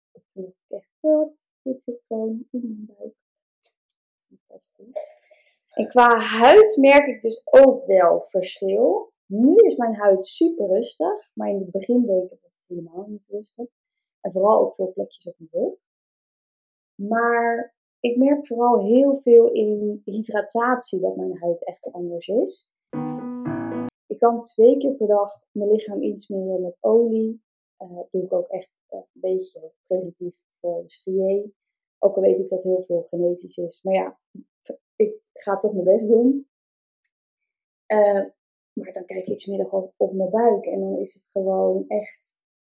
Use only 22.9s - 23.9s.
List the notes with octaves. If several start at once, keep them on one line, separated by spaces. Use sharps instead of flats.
D#3 B3
B3
A1 E3
B3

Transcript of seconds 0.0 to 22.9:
Toen dacht ik echt, wat? Dit zit gewoon in mijn buik. Fantastisch. En qua huid merk ik dus ook wel verschil. Nu is mijn huid super rustig, maar in de beginweken was het helemaal niet rustig. En vooral ook veel plekjes op mijn rug. Maar ik merk vooral heel veel in hydratatie dat mijn huid echt anders is.